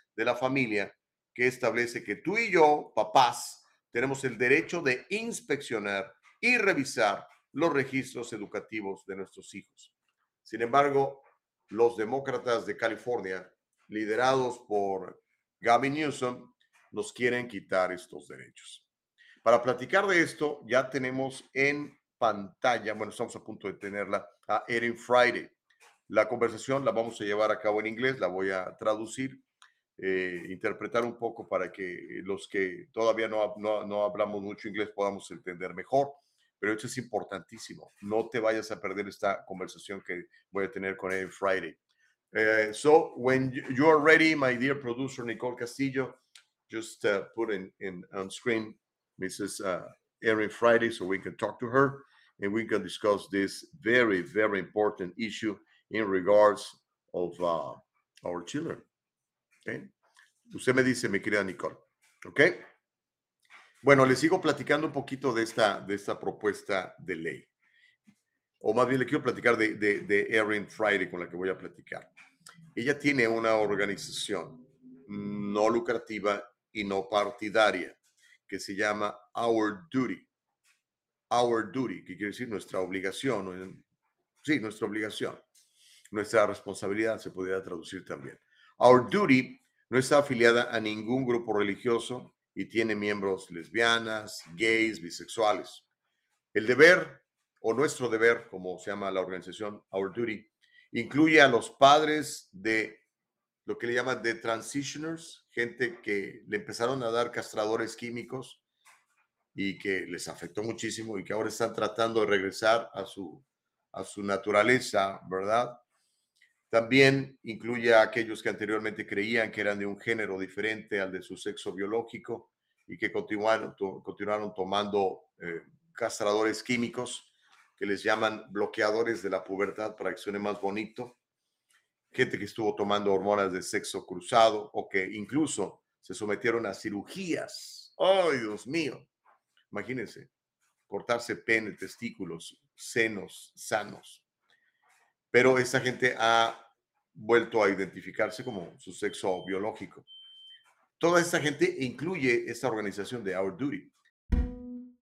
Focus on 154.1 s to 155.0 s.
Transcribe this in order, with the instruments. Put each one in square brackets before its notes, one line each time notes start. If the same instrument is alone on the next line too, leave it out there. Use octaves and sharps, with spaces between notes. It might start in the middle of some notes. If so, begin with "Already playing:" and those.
[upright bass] B3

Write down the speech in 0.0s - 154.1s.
de la familia, que establece que tú y yo, papás, tenemos el derecho de inspeccionar y revisar los registros educativos de nuestros hijos. Sin embargo, los demócratas de California, liderados por Gavin Newsom, nos quieren quitar estos derechos. Para platicar de esto, ya tenemos en pantalla, bueno, estamos a punto de tenerla, a Erin Friday. La conversación la vamos a llevar a cabo en inglés, la voy a traducir, eh, interpretar un poco para que los que todavía no, no, no hablamos mucho inglés podamos entender mejor. Pero esto es importantísimo. No te vayas a perder esta conversación que voy a tener con Erin Friday. Uh, so when you are ready, my dear producer Nicole Castillo, just uh, put in, in on screen Mrs. Uh, Erin Friday so we can talk to her and we can discuss this very, very important issue in regards of uh, our children. Usted me dice, mi querida Nicole. Okay. Bueno, les sigo platicando un poquito de esta, de esta propuesta de ley. O más bien le quiero platicar de, de Erin Friday con la que voy a platicar. Ella tiene una organización no lucrativa y no partidaria que se llama Our Duty. Our Duty, que quiere decir nuestra obligación. Sí, nuestra obligación. Nuestra responsabilidad se podría traducir también. Our Duty no está afiliada a ningún grupo religioso y tiene miembros lesbianas, gays, bisexuales. El deber, o nuestro deber, como se llama la organización Our Duty, incluye a los padres de lo que le llaman de transitioners, gente que le empezaron a dar castradores químicos y que les afectó muchísimo y que ahora están tratando de regresar a su, a su naturaleza, ¿verdad? También incluye a aquellos que anteriormente creían que eran de un género diferente al de su sexo biológico y que continuaron, tomando eh, castradores químicos que les llaman bloqueadores de la pubertad para que suene más bonito. Gente que estuvo tomando hormonas de sexo cruzado o que incluso se sometieron a cirugías. ¡Ay, Dios mío! Imagínense, cortarse pene, testículos, senos sanos pero esta gente ha vuelto a identificarse como su sexo biológico. Toda esta gente incluye esta organización de Our Duty.